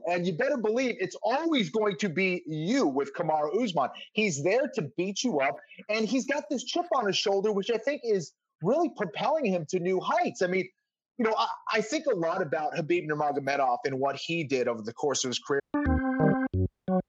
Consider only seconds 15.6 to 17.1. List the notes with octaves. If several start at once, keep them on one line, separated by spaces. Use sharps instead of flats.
D4
D#2 C4
D#3 G3
F#2
F#3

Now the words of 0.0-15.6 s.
And you better believe it's always going to be you with Kamaru Usman. He's there to beat you up, and he's got this chip on his shoulder, which I think is really propelling him to new heights. I mean, you know, I, I, think a lot about Khabib Nurmagomedov and what he did over the course of his career.